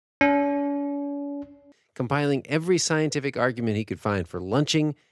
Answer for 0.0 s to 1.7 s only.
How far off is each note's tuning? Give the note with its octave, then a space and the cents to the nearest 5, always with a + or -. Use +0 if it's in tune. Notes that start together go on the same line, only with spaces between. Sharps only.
C#4 +45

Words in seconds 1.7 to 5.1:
compiling every scientific argument he could find for lunching